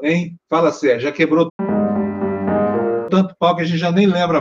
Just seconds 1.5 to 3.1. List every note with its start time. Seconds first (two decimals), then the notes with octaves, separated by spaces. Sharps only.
1.59 G3
1.69 G#2 G#3
1.95 G2 G3
2.21 G2 G3
2.48 G#2 G#3
2.74 A#2 A#3